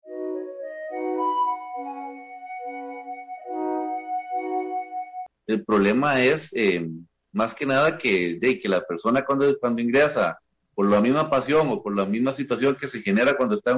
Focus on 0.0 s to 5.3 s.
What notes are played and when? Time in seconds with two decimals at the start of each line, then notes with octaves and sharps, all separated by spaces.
0.03 D#4 F#4 B4 D#5
0.33 C#5
0.61 D#5
0.89 D#4 F#4 B4 F#5
1.17 B5
1.46 F#5
1.73 C#4 B4 F#5
1.84 G#5
1.95 F#5
2.59 C#4 B4
3.38 D#5
3.43 D#4 F#4 B4 F#5
4.29 D#4 F#4 B4